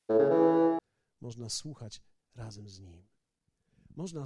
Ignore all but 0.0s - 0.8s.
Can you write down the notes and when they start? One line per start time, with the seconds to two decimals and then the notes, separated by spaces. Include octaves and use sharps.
0.09 A2
0.19 C#3
0.30 E3